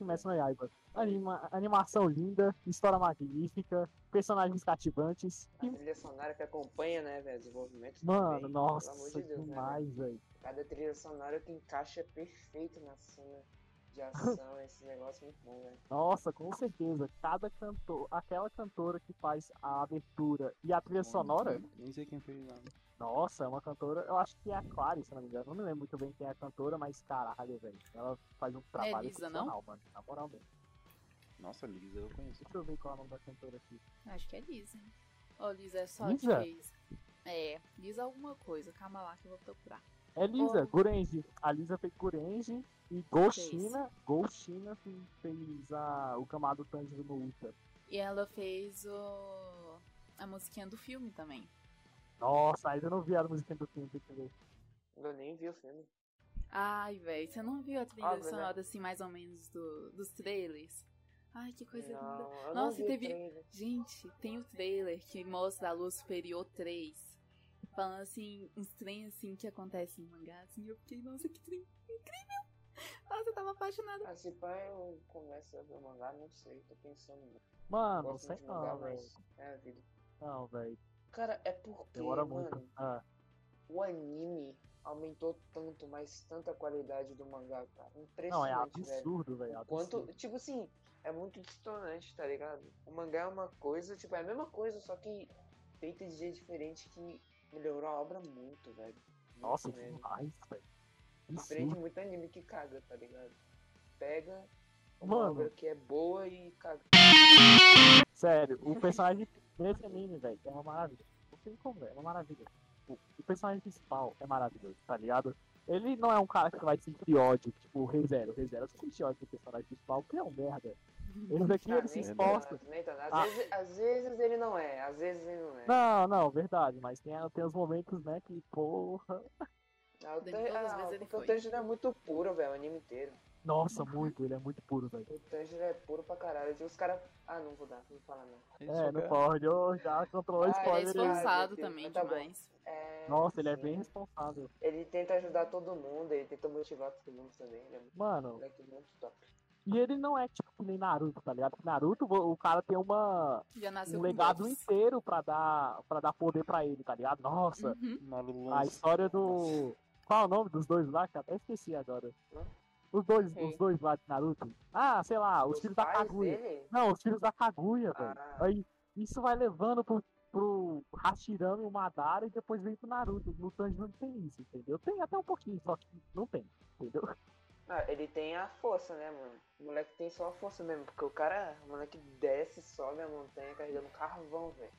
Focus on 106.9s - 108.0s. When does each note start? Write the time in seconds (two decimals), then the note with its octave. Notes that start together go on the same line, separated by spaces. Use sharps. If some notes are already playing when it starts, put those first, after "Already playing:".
106.93 F#3 F5
107.12 D#4 A#5
107.38 A#3 G#4
107.58 F#4
107.76 D3 C4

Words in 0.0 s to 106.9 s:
Kimetsu no Yaiba. Anima, animação linda, história magnífica, personagens cativantes. A trilha sonora que acompanha, né, velho, desenvolvimento mano, também. nossa, de Deus, né, demais, velho. velho? Cada trilha sonora que encaixa perfeito na cena de ação, esse negócio é muito bom, velho. Nossa, com certeza. Cada cantor, aquela cantora que faz a abertura e a trilha sonora, Nem sei quem fez nada. nossa, é uma cantora, eu acho que é a Clary, se não me engano. Não me lembro muito bem quem é a cantora, mas caralho, velho. Ela faz um trabalho Lisa, excepcional, mano. Na moral mesmo. Nossa, Lisa, eu conheço. Deixa eu ver qual é o nome da cantora aqui. Acho que é Lisa. Ô, Lisa, é só Lisa? que fez. É, Lisa alguma coisa. Calma lá que eu vou procurar. É Lisa, Oh. Gurenji. A Lisa fez Gurenji e Ghoshina. Ghoshina que fez a, o Kamado Tanjiro no Uta. E ela fez o... a musiquinha do filme também. Nossa, ainda não vi a música do filme, tem que ver. Eu nem vi o filme. Ai, velho, você não viu a trilha né? sonora assim, mais ou menos, do, dos trailers? Ai, que coisa linda. Não, não Nossa, e teve- trailer. Gente, tem o trailer que mostra a Lua Superior 3. Falando assim, uns trem assim que acontecem em mangá, assim, eu fiquei, nossa, que trem incrível! Nossa, eu tava apaixonada. Ah, se pá, eu começo a ver o mangá, não sei, tô pensando. Mano, Gosto sei não, velho. é a vida. Não, velho. Cara, é porque, Demora mano, muito. Ah, o anime aumentou tanto, mas tanta qualidade do mangá, cara. não, é Impressionante, velho. absurdo, velho. Quanto, absurdo. tipo assim, é muito distonante, tá ligado? O mangá é uma coisa, tipo, é a mesma coisa, só que feita de jeito diferente que melhorou a obra muito, velho. Muito Nossa, mesmo. demais, velho. Diferente Absurdo. de muito anime que caga, tá ligado? Pega uma Mano. obra que é boa e caga.